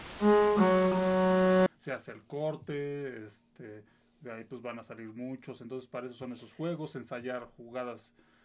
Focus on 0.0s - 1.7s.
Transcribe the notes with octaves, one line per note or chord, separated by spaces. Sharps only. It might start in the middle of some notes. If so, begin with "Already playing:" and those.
G#3
F#3
F#3